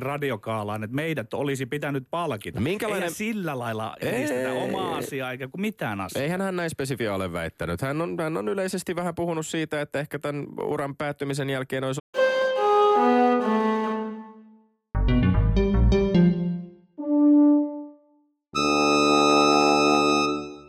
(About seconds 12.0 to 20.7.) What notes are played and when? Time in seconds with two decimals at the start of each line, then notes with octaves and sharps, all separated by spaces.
12.16 C5
12.58 G#4
12.98 B3
13.43 A3
14.95 G1
15.08 B2
15.23 F#2
15.34 G#1
15.57 G3
15.74 A#1
15.92 G3
16.14 F3
16.99 D4
18.55 D2 D#6 E6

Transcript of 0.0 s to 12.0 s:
radiokaalaan, että meidät olisi pitänyt palkita. Minkälainen- Eihän sillä lailla Ei. edistetä omaa asiaa eikä kuin mitään asiaa. Eihän hän näin spesifiä ole väittänyt. Hän on, hän on yleisesti vähän puhunut siitä, että ehkä tämän uran päättymisen jälkeen olisi